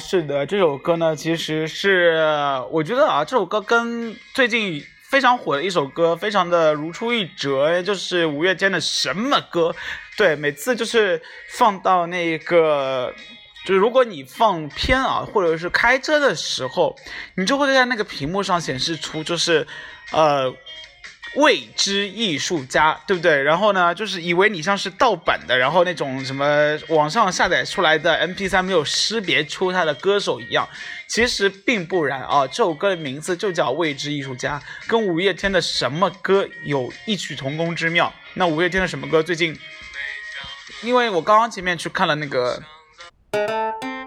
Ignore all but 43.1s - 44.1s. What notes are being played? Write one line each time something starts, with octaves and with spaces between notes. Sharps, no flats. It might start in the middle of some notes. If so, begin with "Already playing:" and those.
G#3
A3
C4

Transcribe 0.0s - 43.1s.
是的，这首歌呢，其实是我觉得啊，这首歌跟最近非常火的一首歌，非常的如出一辙，就是五月天的什么歌？对，每次就是放到那个就是如果你放片啊，或者是开车的时候，你就会在那个屏幕上显示出就是，呃。未知艺术家，对不对？然后呢，就是以为你像是盗版的，然后那种什么网上下载出来的 MP3 没有识别出他的歌手一样，其实并不然啊。这首歌的名字就叫《未知艺术家》，跟五月天的什么歌有异曲同工之妙。那五月天的什么歌最近？因为我刚刚前面去看了那个